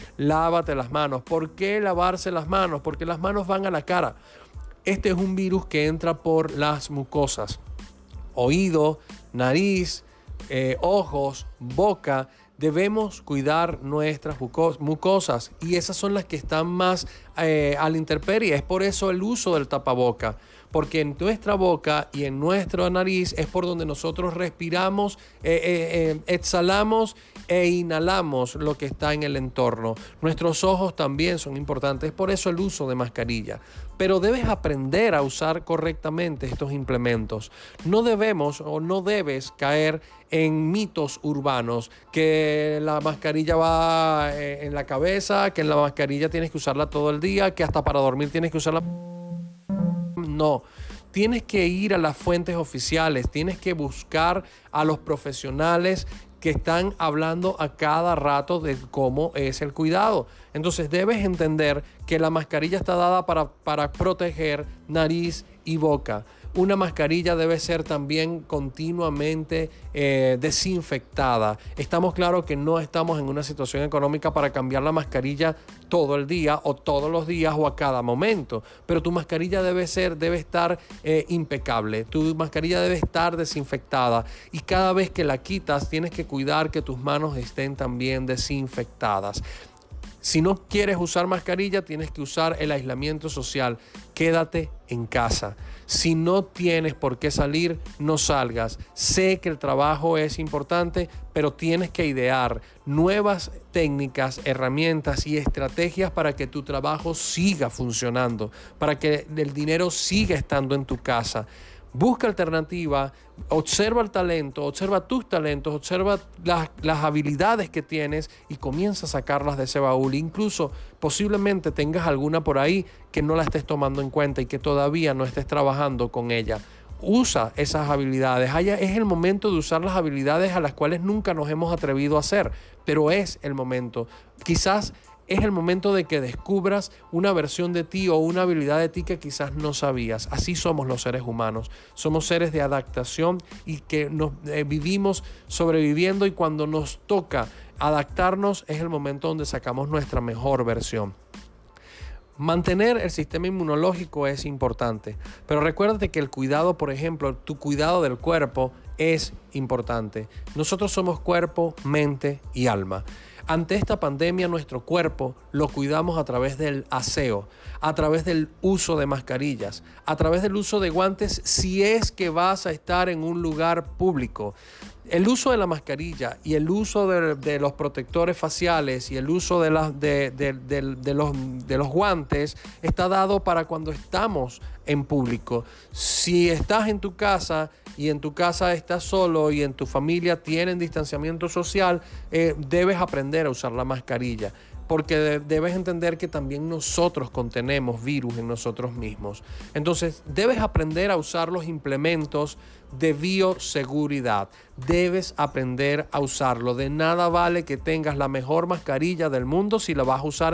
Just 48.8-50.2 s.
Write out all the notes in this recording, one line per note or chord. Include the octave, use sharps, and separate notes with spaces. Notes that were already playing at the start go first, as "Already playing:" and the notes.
Already playing: F3
G3
F3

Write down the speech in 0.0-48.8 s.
Lávate las manos. ¿Por qué lavarse las manos? Porque las manos van a la cara. Este es un virus que entra por las mucosas. Oído, nariz, eh, ojos, boca. Debemos cuidar nuestras mucosas y esas son las que están más eh, a la intemperie. Es por eso el uso del tapaboca porque en nuestra boca y en nuestra nariz es por donde nosotros respiramos, eh, eh, eh, exhalamos e inhalamos lo que está en el entorno. Nuestros ojos también son importantes, por eso el uso de mascarilla. Pero debes aprender a usar correctamente estos implementos. No debemos o no debes caer en mitos urbanos, que la mascarilla va en la cabeza, que en la mascarilla tienes que usarla todo el día, que hasta para dormir tienes que usarla.